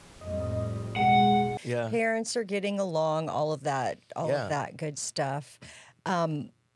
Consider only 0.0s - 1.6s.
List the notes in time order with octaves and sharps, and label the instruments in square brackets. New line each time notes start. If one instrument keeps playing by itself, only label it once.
[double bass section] F2 A2 G3 [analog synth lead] D#5
[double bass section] B1 [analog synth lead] G#3 [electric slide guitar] F#5